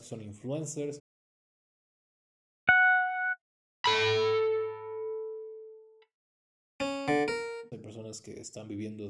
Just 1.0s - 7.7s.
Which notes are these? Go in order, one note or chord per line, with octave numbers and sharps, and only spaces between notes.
F#5
A4 B5
C#4
D3
A#4